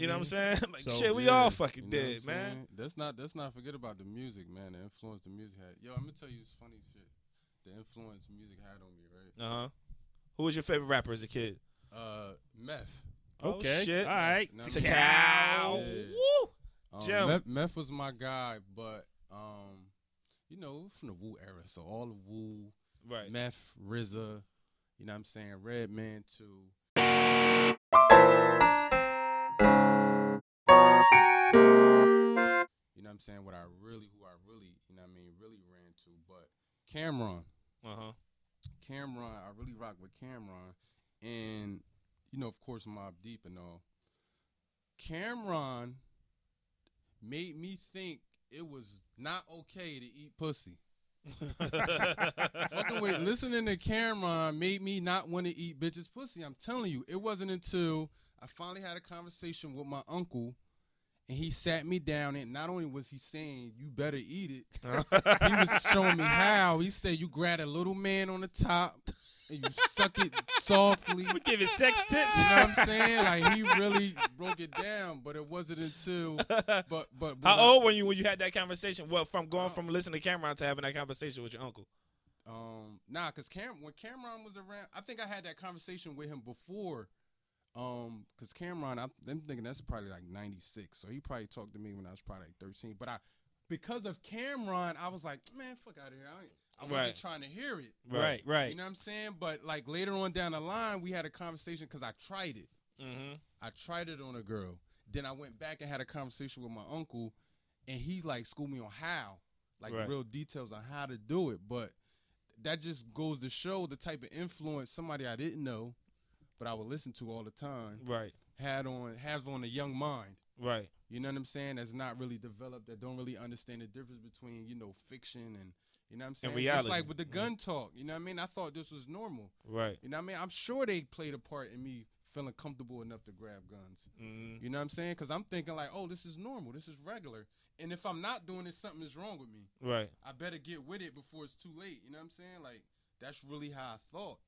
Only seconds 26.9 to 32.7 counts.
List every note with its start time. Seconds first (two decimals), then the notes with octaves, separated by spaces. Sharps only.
26.98 A#3 F#4
27.93 E5 C6 D6
28.10 A#2 E3 C5 A5 G#6
28.61 D4 A#5
28.92 C4
29.60 G#2 C#3
30.69 B2 F3 B3 C#5 A#5
31.12 F#4 G5 G#5 C#7 D7
31.53 C3 G#3 A#3 G4
32.37 F4 C5 F5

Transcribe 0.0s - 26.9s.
You know what I'm saying? like So, shit, we Yeah, all fucking you know dead, man. saying? Let's not let's not forget about the music, man. The influence the music had. Yo, I'm gonna tell you this funny shit. The influence music had on me, right? Uh huh. Who was your favorite rapper as a kid? Uh, meth. Okay. Oh, shit. All right. No, Tikal. Yeah. Woo! Um, Meth, Meth was my guy, but um, you know, from the Wu era, so all the Wu, Right. Meth, RZA, you know what I'm saying, Redman too.